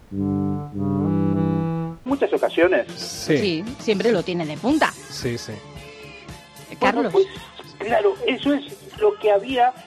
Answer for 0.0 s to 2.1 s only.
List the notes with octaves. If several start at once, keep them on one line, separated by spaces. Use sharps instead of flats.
G2 D3
G2 C#3
D3
E3
E3